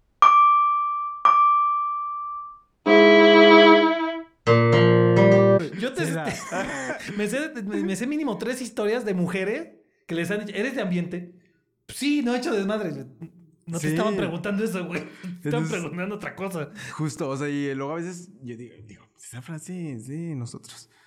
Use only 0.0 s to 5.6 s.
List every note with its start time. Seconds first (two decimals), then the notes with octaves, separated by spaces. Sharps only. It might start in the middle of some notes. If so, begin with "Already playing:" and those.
0.22 D6
1.25 D6
2.86 G#2 E4
4.47 A#2
4.72 F3
5.16 G3
5.32 G4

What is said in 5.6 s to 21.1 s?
de, Yo te, me, sé, me sé mínimo tres historias de mujeres que les han dicho, ¿eres de ambiente? Sí, no he hecho desmadre. No te Sí. estaban preguntando eso, güey. Te estaban preguntando otra cosa. Justo, o sea, y luego a veces yo digo, digo, esa frase es de nosotros.